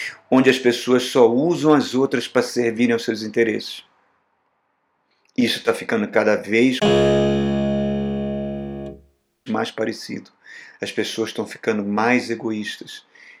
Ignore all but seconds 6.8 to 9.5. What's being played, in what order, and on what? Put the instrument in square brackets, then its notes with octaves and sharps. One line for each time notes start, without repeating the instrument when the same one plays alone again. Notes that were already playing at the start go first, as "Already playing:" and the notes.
[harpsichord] C#2 G#3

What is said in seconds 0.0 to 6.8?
onde as pessoas só usam as outras para servirem aos seus interesses. Isso está ficando cada vez